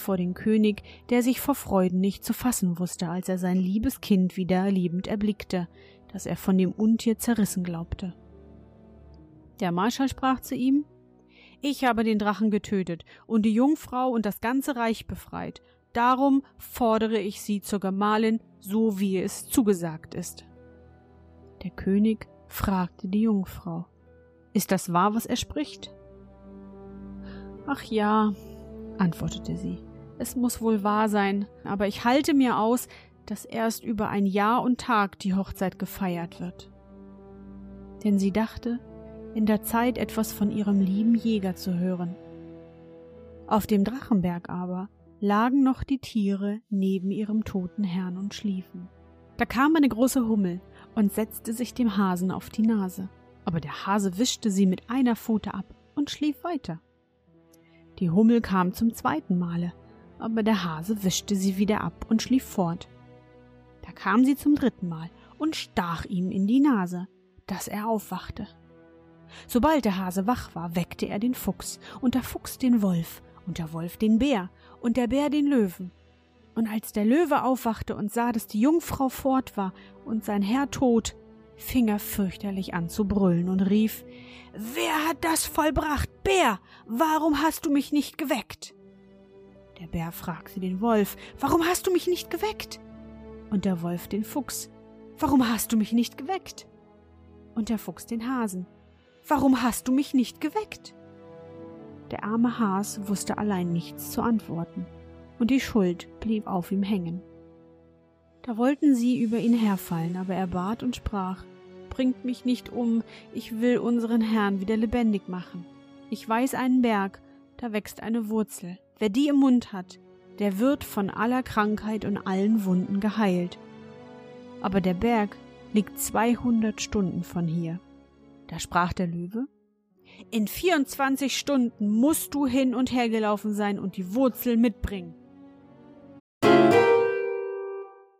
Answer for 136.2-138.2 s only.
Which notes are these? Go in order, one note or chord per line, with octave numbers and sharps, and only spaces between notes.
C#3 A3 E4 F4 G4 G#4
G4 A#4 B4 G5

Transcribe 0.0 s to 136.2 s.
vor den König, der sich vor Freuden nicht zu fassen wusste, als er sein liebes Kind wieder lebend erblickte, das er von dem Untier zerrissen glaubte. Der Marschall sprach zu ihm Ich habe den Drachen getötet und die Jungfrau und das ganze Reich befreit, darum fordere ich sie zur Gemahlin, so wie es zugesagt ist. Der König fragte die Jungfrau Ist das wahr, was er spricht? Ach ja, antwortete sie, es muss wohl wahr sein, aber ich halte mir aus, dass erst über ein Jahr und Tag die Hochzeit gefeiert wird. denn sie dachte, in der Zeit etwas von ihrem lieben Jäger zu hören. Auf dem Drachenberg aber lagen noch die Tiere neben ihrem toten Herrn und schliefen. Da kam eine große Hummel und setzte sich dem Hasen auf die Nase, aber der Hase wischte sie mit einer Pfote ab und schlief weiter. Die Hummel kam zum zweiten Male, aber der Hase wischte sie wieder ab und schlief fort. Da kam sie zum dritten Mal und stach ihm in die Nase, dass er aufwachte. Sobald der Hase wach war, weckte er den Fuchs und der Fuchs den Wolf und der Wolf den Bär und der Bär den Löwen. Und als der Löwe aufwachte und sah, dass die Jungfrau fort war und sein Herr tot, fing er fürchterlich an zu brüllen und rief Wer hat das vollbracht? Bär, warum hast du mich nicht geweckt? Der Bär fragte den Wolf Warum hast du mich nicht geweckt? Und der Wolf den Fuchs Warum hast du mich nicht geweckt? Und der Fuchs den Hasen Warum hast du mich nicht geweckt? Der arme Has wusste allein nichts zu antworten, und die Schuld blieb auf ihm hängen. Da wollten sie über ihn herfallen, aber er bat und sprach Bringt mich nicht um, ich will unseren Herrn wieder lebendig machen. Ich weiß einen Berg, da wächst eine Wurzel. Wer die im Mund hat, der wird von aller Krankheit und allen Wunden geheilt. Aber der Berg liegt zweihundert Stunden von hier. Da sprach der Löwe In vierundzwanzig Stunden musst du hin und her gelaufen sein und die Wurzel mitbringen.